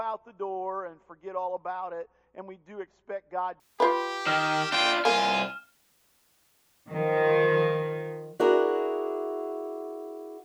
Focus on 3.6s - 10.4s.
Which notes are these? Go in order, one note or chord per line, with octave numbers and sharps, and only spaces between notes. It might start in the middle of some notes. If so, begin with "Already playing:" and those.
F4 G4 B4
D#3 F6 E7
D4 F4 G5
C2 A#3 F4 G#5
D#3 F3
D4 E4 F#4 G#4 A#4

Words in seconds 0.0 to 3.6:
out the door and forget all about it and we do expect God